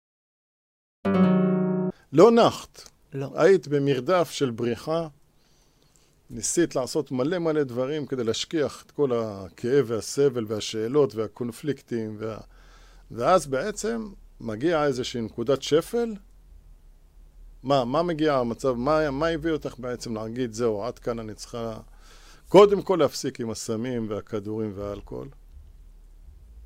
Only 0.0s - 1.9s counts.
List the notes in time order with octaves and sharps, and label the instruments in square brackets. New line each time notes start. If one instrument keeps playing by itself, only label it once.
[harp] G2
F#3
D#3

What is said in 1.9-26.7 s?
לא נחת. לא. היית במרדף של בריחה, ניסית לעשות מלא מלא דברים כדי להשכיח את כל הכאב והסבל והשאלות והקונפליקטים, וה... ואז בעצם מגיע איזושהי נקודת שפל. מה, מה מגיע המצב, מה, מה הביא אותך בעצם להגיד, זהו, עד כאן אני צריכה קודם כל להפסיק עם הסמים והכדורים והאלכוהול.